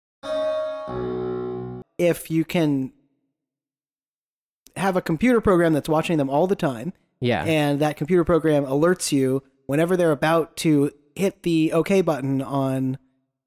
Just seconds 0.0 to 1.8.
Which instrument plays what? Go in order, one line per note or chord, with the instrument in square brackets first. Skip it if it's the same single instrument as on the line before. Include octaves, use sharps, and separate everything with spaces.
[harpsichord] C#4 D#4 D#5
B1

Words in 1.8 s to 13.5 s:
if you can have a computer program that's watching them all the time, Yeah, and that computer program alerts you whenever they're about to hit the OK button on